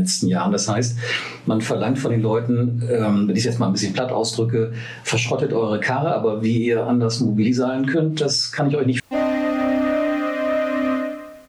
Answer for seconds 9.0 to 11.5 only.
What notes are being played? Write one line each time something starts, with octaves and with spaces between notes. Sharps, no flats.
C4 D4 D#5